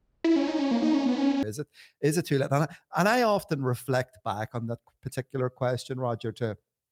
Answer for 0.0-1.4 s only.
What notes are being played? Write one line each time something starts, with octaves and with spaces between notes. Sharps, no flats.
E4
C#4
D#4
C#4
A#3
D#4
C#4
B3
C#4